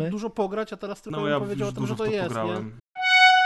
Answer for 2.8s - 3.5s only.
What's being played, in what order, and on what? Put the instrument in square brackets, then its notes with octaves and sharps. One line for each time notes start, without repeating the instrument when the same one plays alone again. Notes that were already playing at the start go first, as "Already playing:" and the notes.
[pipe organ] F#5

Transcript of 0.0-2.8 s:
będzie dużo pograć, a teraz tylko No bym ja powiedział o tym, że to to jest, pograłem.